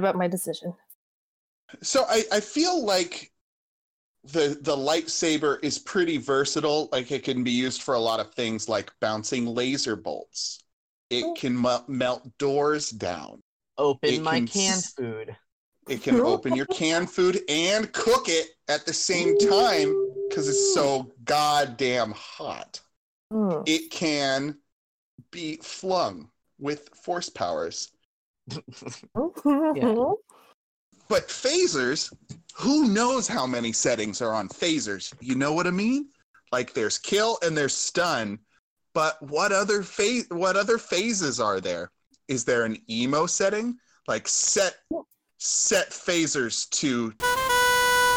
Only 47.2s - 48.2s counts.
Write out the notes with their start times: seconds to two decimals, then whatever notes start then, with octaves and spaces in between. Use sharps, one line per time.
47.23 B4
47.36 C5
47.49 B4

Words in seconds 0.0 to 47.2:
about my decision. So I, I feel like the the lightsaber is pretty versatile. Like it can be used for a lot of things, like bouncing laser bolts. It oh. can melt, melt doors down. Open It my can canned s- food. It can open your canned food and cook it at the same time because it's so goddamn hot. Hmm. It can be flung with force powers. But phasers, who knows how many settings are on phasers? You know what I mean? Like there's kill and there's stun. But what other phase what other phases are there? Is there an emo setting? Like set set phasers to